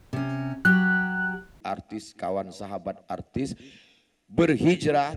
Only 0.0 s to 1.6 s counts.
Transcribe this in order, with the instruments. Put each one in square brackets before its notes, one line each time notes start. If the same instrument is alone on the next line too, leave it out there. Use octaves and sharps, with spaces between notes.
[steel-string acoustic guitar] C3 C#4
[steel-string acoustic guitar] F#3 G4 [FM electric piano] F#6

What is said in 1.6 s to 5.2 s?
artis, kawan sahabat artis, berhijrah,